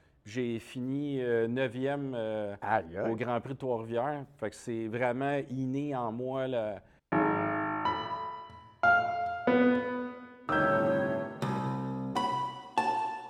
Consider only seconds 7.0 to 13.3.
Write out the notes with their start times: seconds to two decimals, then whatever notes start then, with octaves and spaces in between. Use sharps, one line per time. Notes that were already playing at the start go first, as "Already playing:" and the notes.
7.12 G#1
7.85 B5
8.83 F5
9.47 B3
10.49 G1 A2 C3 D#3 D#4 C#5 E6 G6
11.42 C2
12.16 B5
12.78 A5